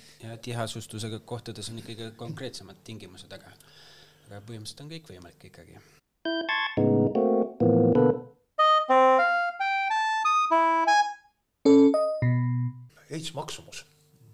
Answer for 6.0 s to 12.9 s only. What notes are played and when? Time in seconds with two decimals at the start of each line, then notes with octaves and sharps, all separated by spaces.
6.25 E4 G6
6.49 A5 C6 C#6 G#6 A6
6.77 A2 C#3 G#3 B3 D#4
7.15 A3 A#3 C4 F#4
7.60 A2 E3 F3 A#3 B3
7.95 B2 D3 A#3 B3 A4 B4
8.59 D#5
8.89 C4
9.18 F5
9.60 G5
9.90 A5
10.25 D#6
10.51 E4
10.87 G#5
11.65 C#4 A4
11.94 D#5
12.22 B2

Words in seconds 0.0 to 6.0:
ja tiheasustusega kohtades on ikkagi konkreetsemad tingimused, aga, aga põhimõtteliselt on kõik võimalik ikkagi.